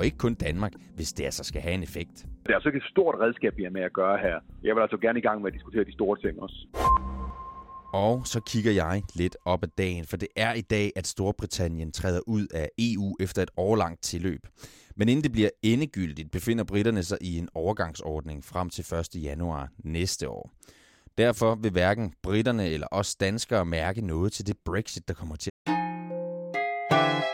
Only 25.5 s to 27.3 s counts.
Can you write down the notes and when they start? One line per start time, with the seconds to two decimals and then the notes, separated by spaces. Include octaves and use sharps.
25.66 F3 D#4 G#5
26.10 C5
26.54 G#4 F5 B6 C7
26.91 D3 E3 G4 C5 E5 G5 G#5